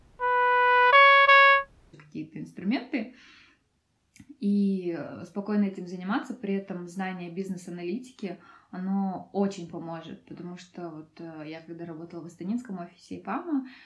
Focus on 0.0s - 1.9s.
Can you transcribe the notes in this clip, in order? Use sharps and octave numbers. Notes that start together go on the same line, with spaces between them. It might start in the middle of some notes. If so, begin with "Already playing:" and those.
B4
C#5
C#5